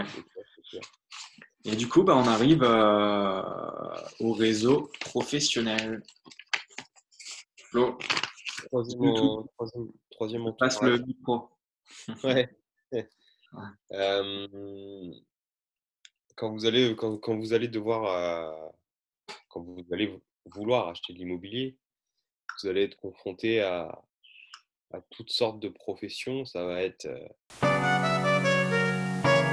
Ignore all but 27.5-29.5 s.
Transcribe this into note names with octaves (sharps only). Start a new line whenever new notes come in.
C#3 F#3 B3 D4 D5
F#5
E5
D5
C#5
A#4
C#3 E3 A#3 E4 A#4 C#5